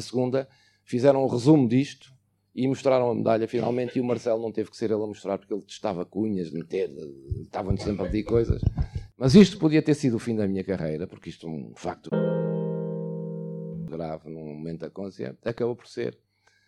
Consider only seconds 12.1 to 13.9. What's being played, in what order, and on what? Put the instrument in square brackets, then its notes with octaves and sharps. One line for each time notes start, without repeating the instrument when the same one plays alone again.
[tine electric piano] E3 G#3 G4 A#4 C5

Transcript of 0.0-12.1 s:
segunda, fizeram um resumo disto e mostraram a medalha finalmente e o Marcelo não teve que ser ele a mostrar porque ele testava cunhas, meter, estavam sempre a pedir coisas. Mas isto podia ter sido o fim da minha carreira, porque isto é um facto